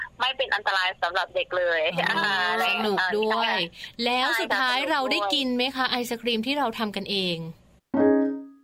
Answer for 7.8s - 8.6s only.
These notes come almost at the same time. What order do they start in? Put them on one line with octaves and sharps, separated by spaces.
C#4 D#4 G#4